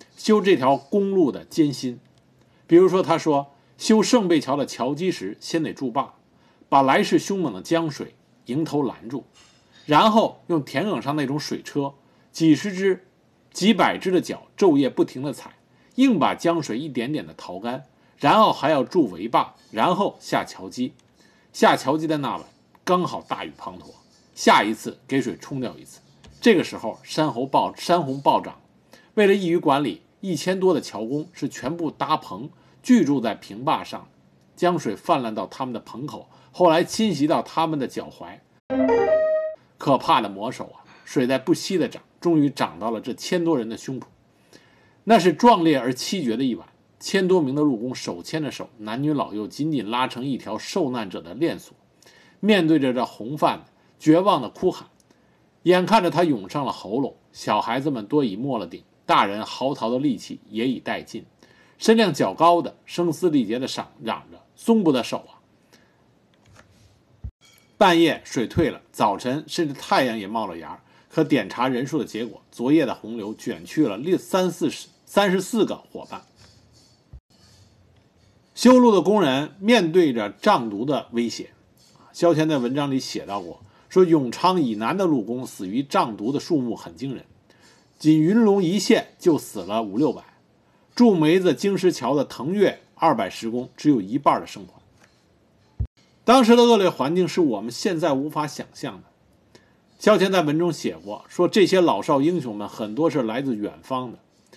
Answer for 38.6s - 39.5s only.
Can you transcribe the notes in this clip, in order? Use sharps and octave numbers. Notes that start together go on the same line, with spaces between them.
C4
E5
A#4
G4
D#5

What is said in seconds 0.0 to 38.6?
修这条公路的艰辛，比如说他说。修圣贝桥的桥基时，先得筑坝，把来势凶猛的江水迎头拦住，然后用田埂上那种水车，几十只、几百只的脚昼夜不停地踩，硬把江水一点点的淘干，然后还要筑围坝，然后下桥基。下桥基的那晚刚好大雨滂沱，下一次给水冲掉一次。这个时候山洪暴山洪暴涨，为了易于管理，一千多的桥工是全部搭棚居住在平坝上，江水泛滥到他们的棚口。后来侵袭到他们的脚踝，